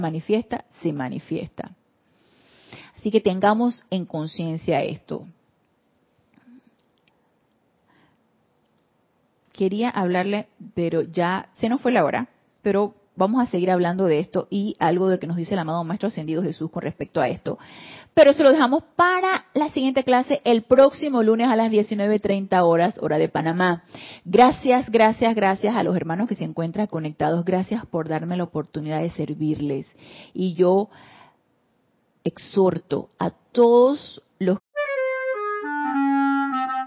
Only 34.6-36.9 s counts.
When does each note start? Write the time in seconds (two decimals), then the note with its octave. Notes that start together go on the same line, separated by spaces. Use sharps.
34.76 D5
34.85 C#5
34.95 C5
35.34 G#4
35.63 D4
35.82 C4
35.93 C#4
36.51 C4
36.66 C4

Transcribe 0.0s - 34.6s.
manifiesta, se manifiesta. Así que tengamos en conciencia esto. Quería hablarle, pero ya se nos fue la hora, pero vamos a seguir hablando de esto y algo de que nos dice el amado Maestro Ascendido Jesús con respecto a esto. Pero se lo dejamos para la siguiente clase el próximo lunes a las 19.30 horas, hora de Panamá. Gracias, gracias, gracias a los hermanos que se encuentran conectados. Gracias por darme la oportunidad de servirles. Y yo exhorto a todos los